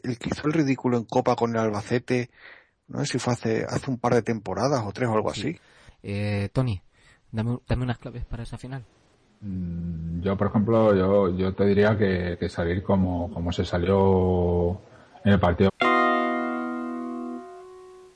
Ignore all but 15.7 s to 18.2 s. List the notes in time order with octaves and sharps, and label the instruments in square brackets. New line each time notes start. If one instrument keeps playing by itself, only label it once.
[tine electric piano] B3 E4 [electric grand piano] F#4 C6 [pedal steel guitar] D#5 F5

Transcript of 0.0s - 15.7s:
el que hizo el ridículo en Copa con el Albacete, no sé si fue hace, hace un par de temporadas o tres o algo así. Eh, Tony, dame, dame unas claves para esa final. Mm, yo, por ejemplo, yo, yo te diría que, que salir como, como se salió en el partido